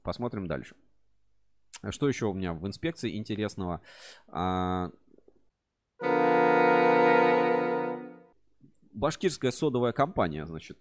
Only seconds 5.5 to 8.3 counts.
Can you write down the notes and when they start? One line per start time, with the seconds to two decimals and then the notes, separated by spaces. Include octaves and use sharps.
6.02 D3 F3 B3 A#4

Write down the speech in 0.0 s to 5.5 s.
посмотрим дальше. Что еще у меня в инспекции интересного? А,